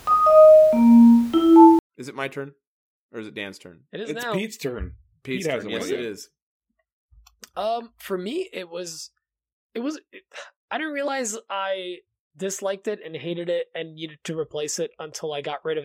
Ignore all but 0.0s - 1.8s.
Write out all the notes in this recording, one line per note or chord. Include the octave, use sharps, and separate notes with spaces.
D#6
D#5
A#3
E4
A5